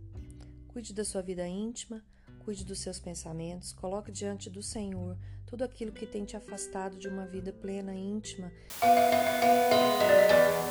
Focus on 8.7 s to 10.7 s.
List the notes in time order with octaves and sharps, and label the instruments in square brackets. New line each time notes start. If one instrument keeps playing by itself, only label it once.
[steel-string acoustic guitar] B3 [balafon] F5
[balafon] E5
[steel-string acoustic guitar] B3 [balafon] E5
[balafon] E5
[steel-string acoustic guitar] B3 [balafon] F5
[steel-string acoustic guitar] G#3 [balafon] E5
[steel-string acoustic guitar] F#3 [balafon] D#5
[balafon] D5
D#5
[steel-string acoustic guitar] E2 [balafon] D5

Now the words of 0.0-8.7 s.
Cuide da sua vida íntima, Cuide dos seus pensamentos, coloque diante do Senhor tudo aquilo que tem te afastado de uma vida plena, íntima,